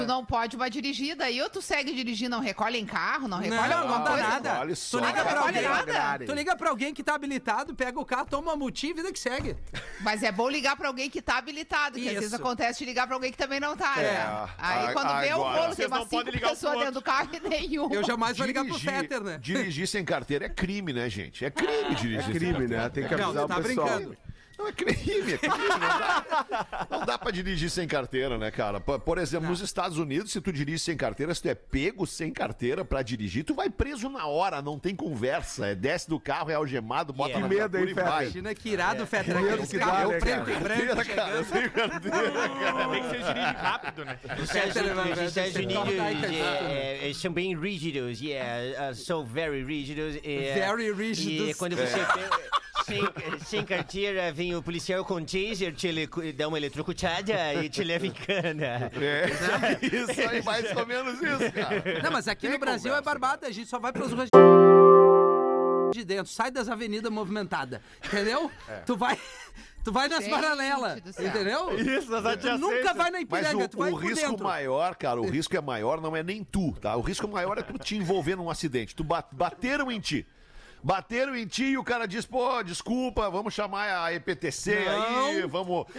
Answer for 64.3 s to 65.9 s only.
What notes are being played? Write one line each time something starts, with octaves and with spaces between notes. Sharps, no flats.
F3 C4 G4 D5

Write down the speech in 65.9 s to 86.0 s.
de dentro, sai das avenidas movimentadas, entendeu? É. Tu vai, tu vai nas paralelas, entendeu? Isso, nas Tu adjacências. nunca vai na Mas Ipiranga, tu vai o, o risco dentro. maior, cara, o risco é maior, não é nem tu, tá? O risco maior é tu te envolver num acidente. Tu ba- bateram em ti. Bateram em ti e o cara diz, pô, desculpa, vamos chamar a EPTC aí, vamos,